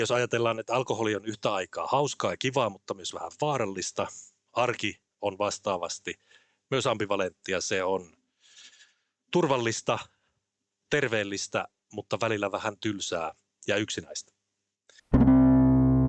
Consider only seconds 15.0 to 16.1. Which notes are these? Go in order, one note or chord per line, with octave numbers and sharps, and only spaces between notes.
C2 C3 C4
A#3
C4